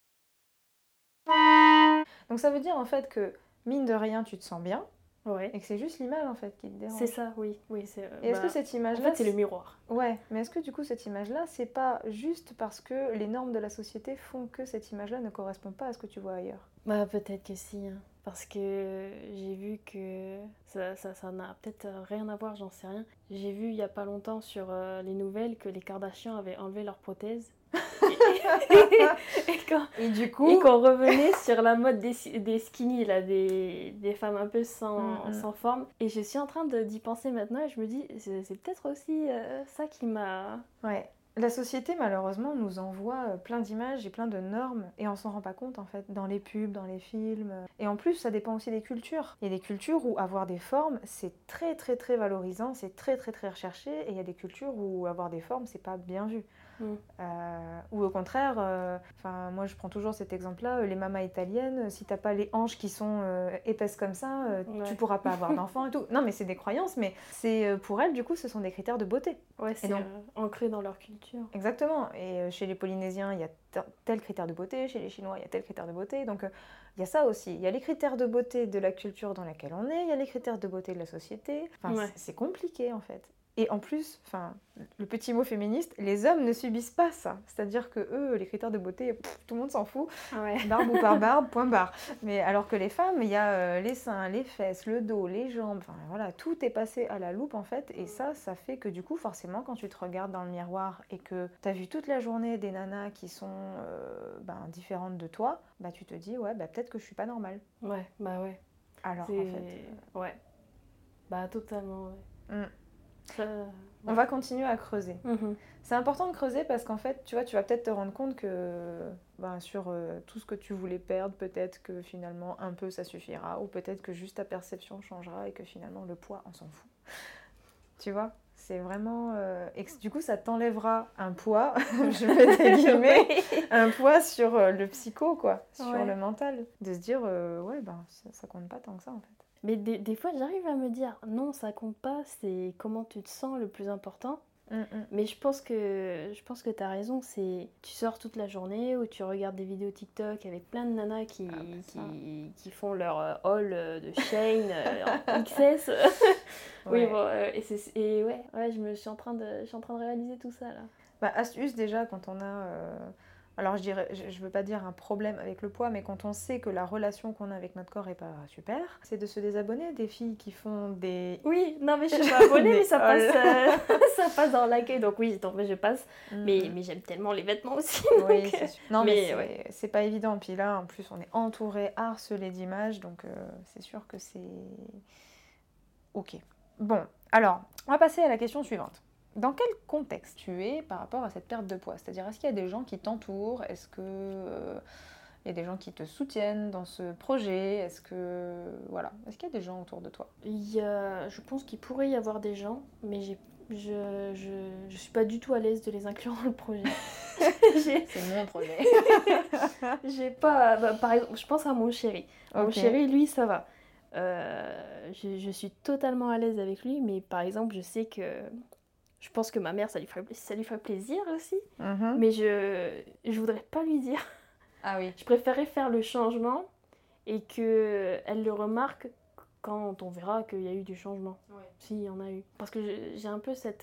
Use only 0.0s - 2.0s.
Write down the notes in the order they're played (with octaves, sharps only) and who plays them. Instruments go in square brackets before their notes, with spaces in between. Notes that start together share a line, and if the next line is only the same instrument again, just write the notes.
[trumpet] D#4 [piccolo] B5